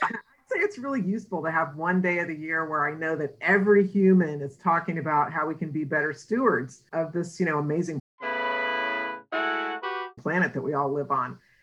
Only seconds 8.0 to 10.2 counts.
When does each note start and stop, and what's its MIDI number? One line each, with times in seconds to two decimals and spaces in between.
8.22 9.17 45
8.22 9.17 49
8.22 9.17 59
8.22 9.17 64
8.22 9.17 71
8.22 9.17 83
9.33 9.75 56
9.33 9.75 57
9.33 9.75 64
9.33 9.75 66
9.33 9.75 78
9.83 10.05 66
9.83 10.05 67
9.83 10.05 71